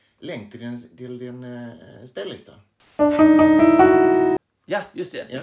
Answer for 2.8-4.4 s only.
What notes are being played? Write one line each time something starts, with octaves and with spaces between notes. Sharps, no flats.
D4
D#4
D#4
E4
F#4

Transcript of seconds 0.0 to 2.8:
länk till din, till din eh, spellista.